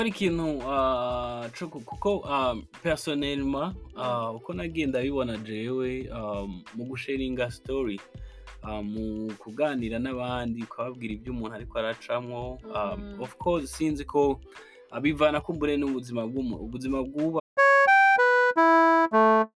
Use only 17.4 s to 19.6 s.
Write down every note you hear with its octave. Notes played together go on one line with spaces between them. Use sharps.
C#5
G5
B4
E4
A3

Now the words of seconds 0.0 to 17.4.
ari ikintu ku- kuko um, personnellement ah, uko nagenda bibona jewe um, mu gusharinga story ah, mu kuganira n'abandi ukababwira ibyo umuntu ariko aracamwo. Um, Mm. of course sinzi ko abivana kumbure n'ubuzima bw'umuntu ubuzima bw'ubu